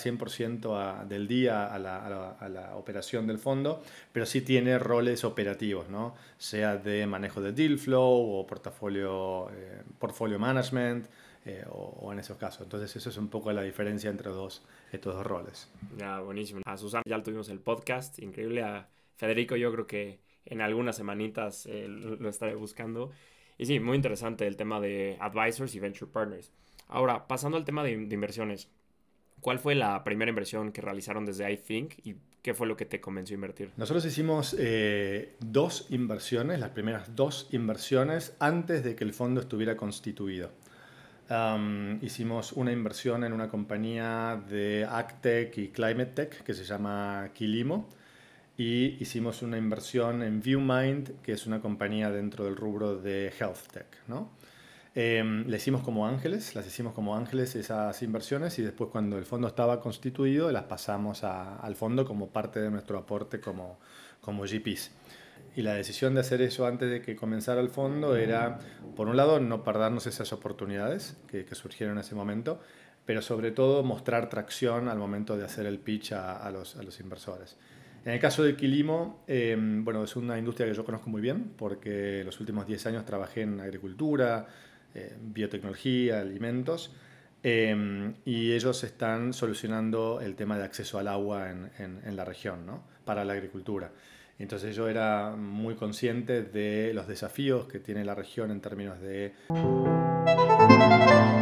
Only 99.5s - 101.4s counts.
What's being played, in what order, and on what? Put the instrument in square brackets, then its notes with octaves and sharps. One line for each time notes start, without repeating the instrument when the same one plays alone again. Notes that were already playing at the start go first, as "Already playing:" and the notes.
Already playing: [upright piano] E3
C3
E3
[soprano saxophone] E5
B4
A4
[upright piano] A2 [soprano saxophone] A4
[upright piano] B2 [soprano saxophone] C5
[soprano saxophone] E5
F5
E5
C5
[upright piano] A2 [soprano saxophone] D5